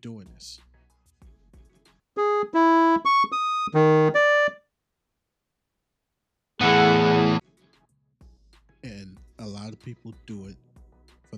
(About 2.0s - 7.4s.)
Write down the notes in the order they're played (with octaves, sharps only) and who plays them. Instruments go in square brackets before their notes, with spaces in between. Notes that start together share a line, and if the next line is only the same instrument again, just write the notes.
[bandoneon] G#4
E4
C#6
D#6
D#3
D5
[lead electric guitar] A2 [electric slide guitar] E3 B3 [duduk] G#4 [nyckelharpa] F#5